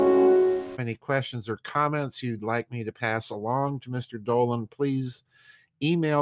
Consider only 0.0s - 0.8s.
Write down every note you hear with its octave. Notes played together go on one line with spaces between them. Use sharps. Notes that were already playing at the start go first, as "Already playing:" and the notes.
Already playing: A2 G#3 C#4 F#4